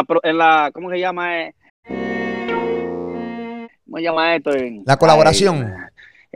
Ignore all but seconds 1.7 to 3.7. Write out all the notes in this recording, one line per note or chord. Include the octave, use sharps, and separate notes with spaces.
C2 A#3 F#4
F2 A#4
A#3